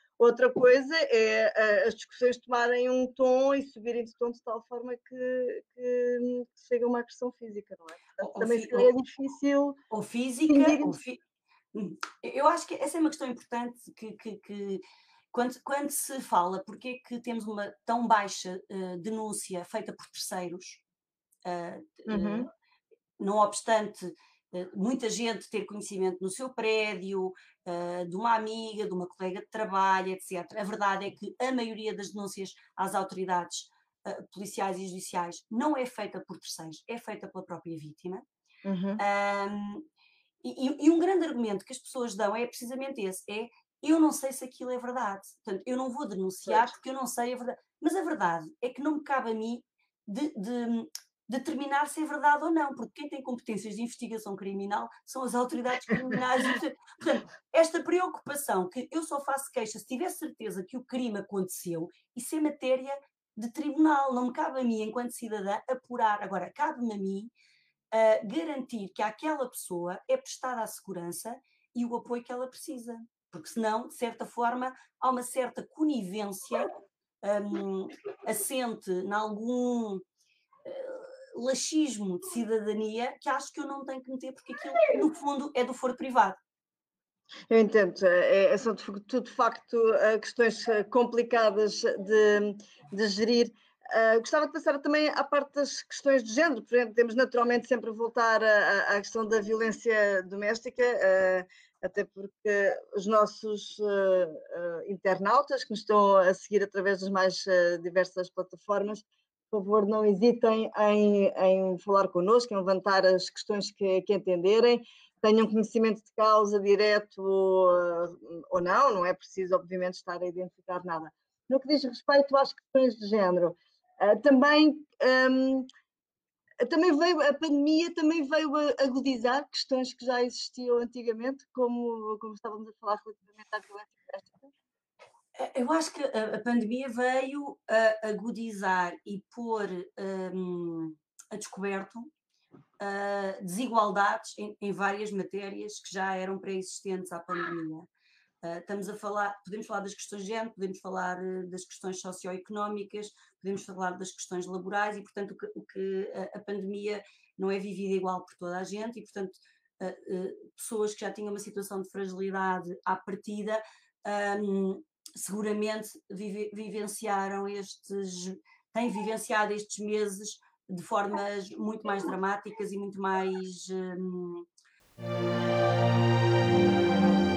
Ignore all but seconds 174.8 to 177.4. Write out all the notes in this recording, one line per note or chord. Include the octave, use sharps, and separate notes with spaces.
A#2 F3 D5
G5
A#2 F3 A#5
G5
G2 F3 G5
F2 G5